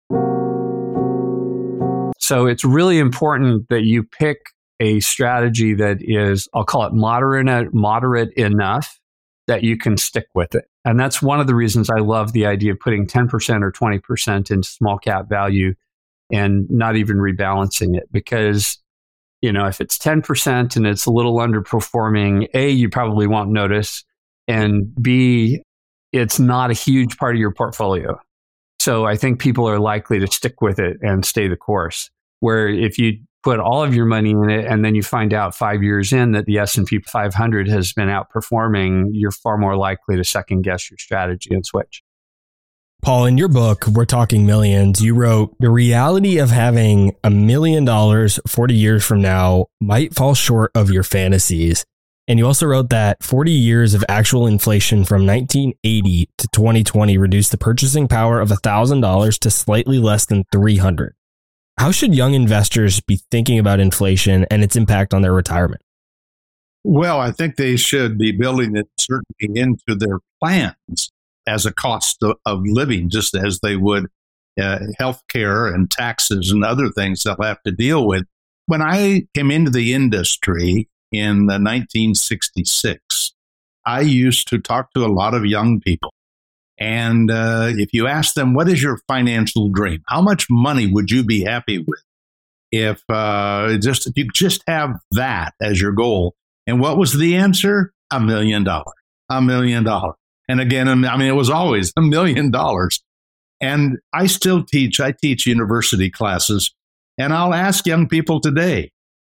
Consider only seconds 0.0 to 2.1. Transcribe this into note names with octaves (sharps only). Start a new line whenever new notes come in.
C3 F#3 A#3 F#4
C3 F#3 A#3 F#4
C3 F#3 A#3 F#4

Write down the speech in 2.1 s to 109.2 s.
So it's really important that you pick a strategy that is I'll call it moderate moderate enough that you can stick with it. And that's one of the reasons I love the idea of putting 10% or 20% into small cap value and not even rebalancing it because you know if it's 10% and it's a little underperforming a you probably won't notice and b it's not a huge part of your portfolio so I think people are likely to stick with it and stay the course. Where if you put all of your money in it and then you find out five years in that the S&P 500 has been outperforming, you're far more likely to second guess your strategy and switch. Paul, in your book, We're Talking Millions, you wrote, the reality of having a million dollars 40 years from now might fall short of your fantasies. And you also wrote that 40 years of actual inflation from 1980 to 2020 reduced the purchasing power of $1,000 to slightly less than 300. How should young investors be thinking about inflation and its impact on their retirement? Well, I think they should be building it certainly into their plans as a cost of living, just as they would uh, health care and taxes and other things they'll have to deal with When I came into the industry in 1966, I used to talk to a lot of young people. And uh, if you ask them, what is your financial dream? How much money would you be happy with if uh, just if you just have that as your goal? And what was the answer? A million dollars. A million dollars. And again, I mean, it was always a million dollars. And I still teach. I teach university classes, and I'll ask young people today,